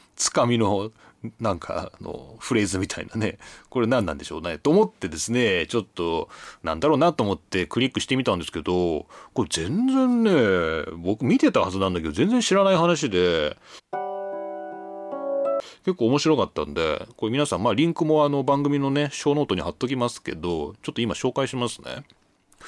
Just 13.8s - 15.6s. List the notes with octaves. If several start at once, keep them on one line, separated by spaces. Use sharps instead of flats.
G3 F#5
E4
G3
C#4
E5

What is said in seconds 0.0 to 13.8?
つかみの、なんか、あの、フレーズみたいなね。これ何なんでしょうね。と思ってですね、ちょっと、なんだろうなと思ってクリックしてみたんですけど、これ全然ね、僕見てたはずなんだけど、全然知らない話で、